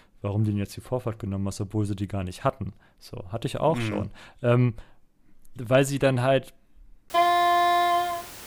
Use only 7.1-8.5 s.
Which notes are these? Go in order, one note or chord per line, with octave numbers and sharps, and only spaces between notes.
F4